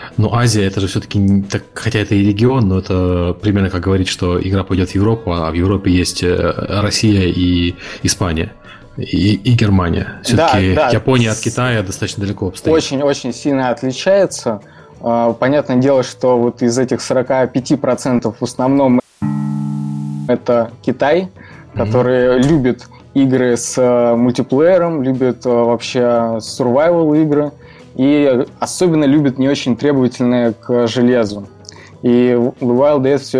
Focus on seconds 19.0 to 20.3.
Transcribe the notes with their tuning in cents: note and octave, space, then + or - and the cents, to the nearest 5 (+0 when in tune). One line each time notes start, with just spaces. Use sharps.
D3 +0 G#3 +20